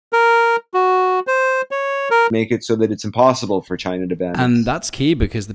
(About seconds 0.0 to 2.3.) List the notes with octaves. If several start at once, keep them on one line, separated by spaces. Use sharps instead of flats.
A#4
F#4
C5
C#5
A#4